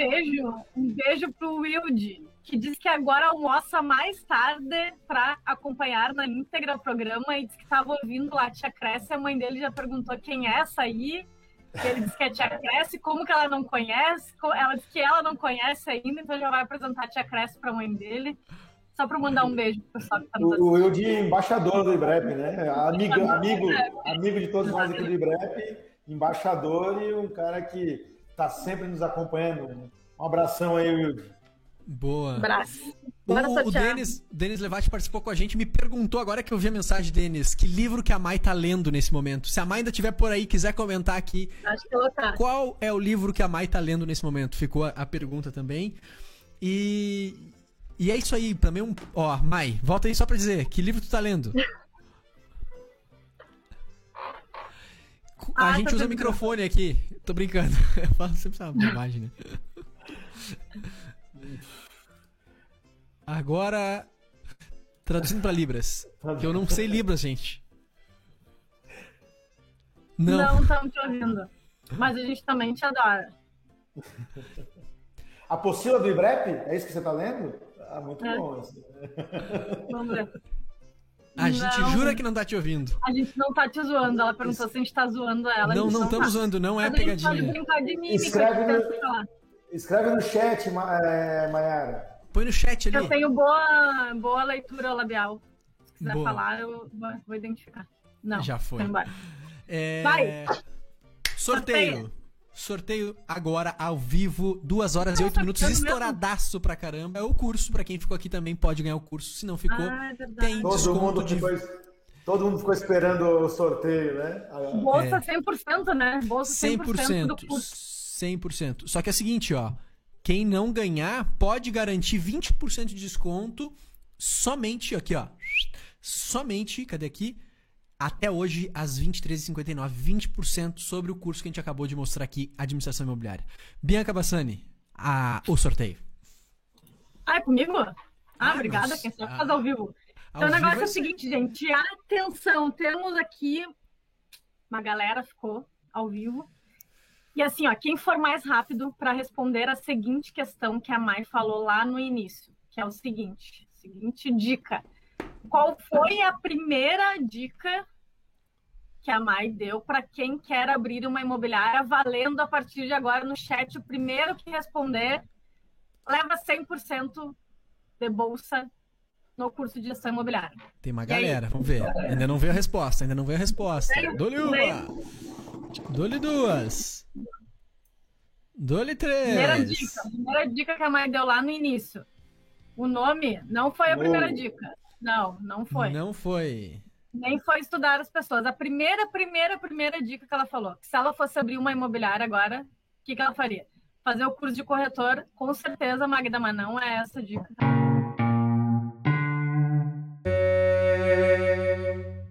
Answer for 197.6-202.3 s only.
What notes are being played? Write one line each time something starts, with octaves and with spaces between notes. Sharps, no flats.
A#2 C#3
A#2
D3
F#2 F#3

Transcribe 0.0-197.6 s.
beijo, um beijo pro Wilde, que diz que agora almoça mais tarde para acompanhar na íntegra o programa e diz que estava ouvindo lá a tia Cresce. A mãe dele já perguntou quem é essa aí. Ele disse que a tia Cresce, como que ela não conhece? Ela disse que ela não conhece ainda, então já vai apresentar a tia Cresce para a mãe dele. Só para mandar um beijo pro pessoal que tá nos O de embaixador do IBREP, né? Amigo, amigo, amigo de todos nós aqui do IBREP, embaixador e um cara que está sempre nos acompanhando. Um abração aí, Will. Boa. Abraço. O, o Denis, Denis Levati participou com a gente me perguntou agora que eu vi a mensagem, Denis, que livro que a Mai tá lendo nesse momento. Se a Mai ainda estiver por aí quiser comentar aqui, Acho que ela tá. qual é o livro que a Mai tá lendo nesse momento? Ficou a, a pergunta também. E, e é isso aí, também um. Ó, Mai, volta aí só pra dizer, que livro tu tá lendo? A ah, gente usa microfone aqui. Tô brincando. Eu falo sempre essa bobagem, né? Agora, traduzindo pra Libras. Que eu não sei Libras, gente. Não. Não estamos te ouvindo. Mas a gente também te adora. A apostila do IBREP? É isso que você está lendo? Ah, muito é. bom. Vamos ver. A gente não, jura que não tá te ouvindo. A gente não tá te zoando. Ela perguntou se a gente tá zoando ela. Não, não estamos tá. zoando, não é pegadinha. escreve, no, escreve no chat, é, Mayara. Põe no chat ali. Eu tenho boa, boa leitura labial. Se quiser boa. falar, eu vou identificar. Não. Já foi. É... Vai! Sorteio. Sorteio agora ao vivo, 2 horas e 8 minutos, estouradaço pra caramba. É o curso, pra quem ficou aqui também pode ganhar o curso. Se não ficou, ah, é tem todo desconto mundo de... Ficou, todo mundo ficou esperando o sorteio, né? Bolsa é. 100%, né? Bolsa 100%, 100% do curso. 100%. Só que é o seguinte, ó. Quem não ganhar pode garantir 20% de desconto somente, aqui ó, somente, cadê aqui? até hoje, às 23h59, 20% sobre o curso que a gente acabou de mostrar aqui, Administração Imobiliária. Bianca Bassani, a, o sorteio. Ah, é comigo? Ah, Ah, obrigada, mas- quem sabe ah, faz ao vivo. ao Então o negócio é é o seguinte, gente. Atenção, temos aqui uma galera ficou ao vivo. E assim, ó, quem for mais rápido para responder a seguinte questão que a Mai falou lá no início, que é o seguinte, seguinte dica. Qual foi a primeira dica que a Mai deu para quem quer abrir uma imobiliária valendo a partir de agora no chat? O primeiro que responder leva 100% de bolsa no curso de gestão imobiliária. Tem uma galera, vamos ver. Ainda não veio a resposta, ainda não veio a resposta. Dou-lhe uma. Dou-lhe duas. Dou-lhe Primeira três. dica, primeira dica que a mãe deu lá no início. O nome não foi a primeira dica. Não, não foi. Não foi. Nem foi estudar as pessoas. A primeira, primeira, primeira dica que ela falou. que Se ela fosse abrir uma imobiliária agora, o que, que ela faria? Fazer o curso de corretor, com certeza, Magda, mas não é essa a dica que